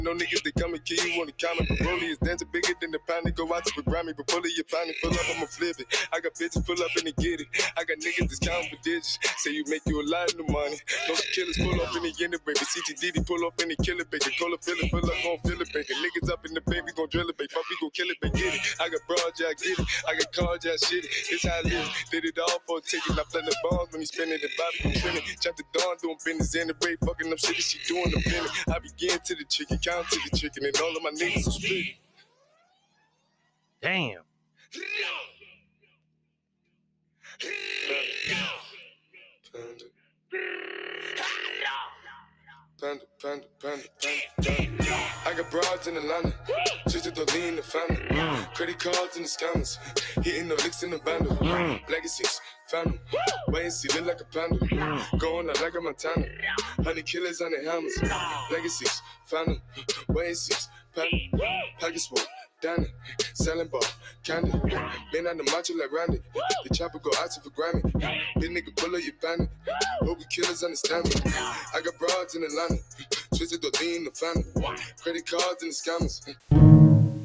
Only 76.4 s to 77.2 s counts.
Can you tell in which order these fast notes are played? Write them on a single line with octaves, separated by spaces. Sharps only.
D3 D#3 A2